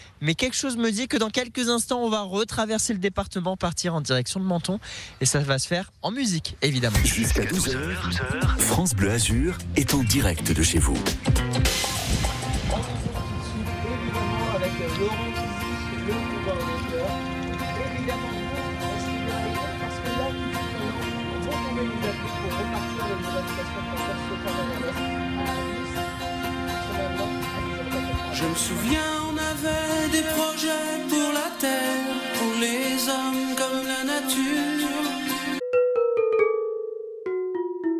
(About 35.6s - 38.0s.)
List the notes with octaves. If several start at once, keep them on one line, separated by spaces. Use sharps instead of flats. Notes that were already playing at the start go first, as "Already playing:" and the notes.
Already playing: B4
B4
A#4
A4
A4
G#4
F#4
F4
E4